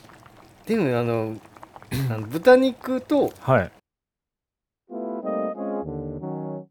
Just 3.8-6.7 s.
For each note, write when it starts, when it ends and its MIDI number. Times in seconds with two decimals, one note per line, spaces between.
4.90 5.20 57
4.90 5.20 59
4.90 5.20 64
4.90 5.20 65
4.90 5.20 67
4.90 5.20 71
5.22 5.47 55
5.22 5.47 57
5.22 5.47 58
5.22 5.47 60
5.22 5.47 63
5.22 5.47 75
5.54 5.83 56
5.54 5.83 60
5.54 5.83 61
5.54 5.83 65
5.54 5.83 68
5.83 6.19 39
5.83 6.19 50
5.83 6.19 51
6.20 6.57 51
6.20 6.57 54
6.20 6.57 61